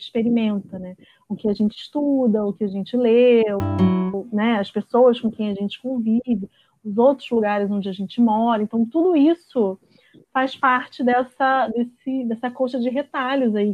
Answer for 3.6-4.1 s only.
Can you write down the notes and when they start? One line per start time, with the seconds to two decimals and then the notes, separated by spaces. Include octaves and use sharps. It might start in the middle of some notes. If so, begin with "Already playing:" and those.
Already playing: G2 E4
3.79 F#3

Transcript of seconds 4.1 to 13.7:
né? As pessoas com quem a gente convive, os outros lugares onde a gente mora. Então tudo isso faz parte dessa, desse, dessa coxa de retalhos aí